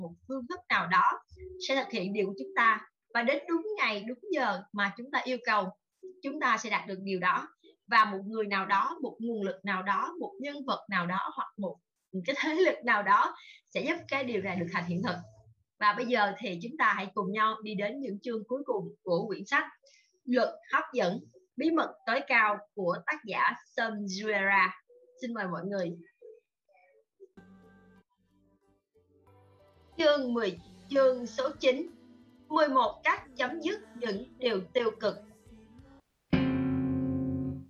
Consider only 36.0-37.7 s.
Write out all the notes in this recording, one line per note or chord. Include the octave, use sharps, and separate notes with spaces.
F#1 F2 F#3 C4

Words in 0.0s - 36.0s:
một phương thức nào đó, sẽ thực hiện điều của chúng ta. Và đến đúng ngày, đúng giờ mà chúng ta yêu cầu, chúng ta sẽ đạt được điều đó. Và một người nào đó, một nguồn lực nào đó, một nhân vật nào đó, hoặc một cái thế lực nào đó sẽ giúp cái điều này được thành hiện thực. Và bây giờ thì chúng ta hãy cùng nhau đi đến những chương cuối cùng của quyển sách luật hấp dẫn bí mật tối cao của tác giả Sam Juera. xin mời mọi người. Chương 10 chương số 9 11 cách chấm dứt những điều tiêu cực.